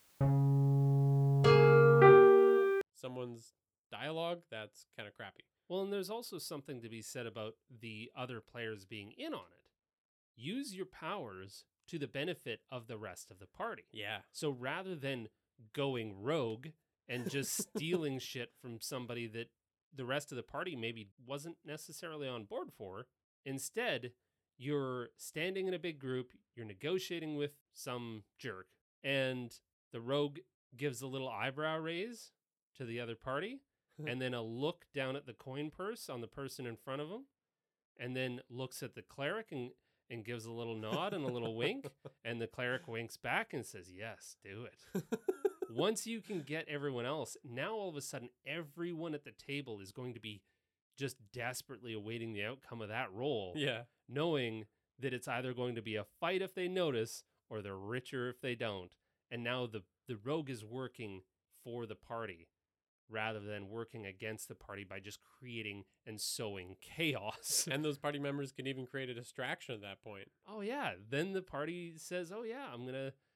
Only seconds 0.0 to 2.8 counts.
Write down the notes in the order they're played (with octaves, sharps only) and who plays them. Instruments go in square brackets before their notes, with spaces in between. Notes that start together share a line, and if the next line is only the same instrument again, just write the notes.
[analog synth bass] C#3
[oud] A#3 G#4
[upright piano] G4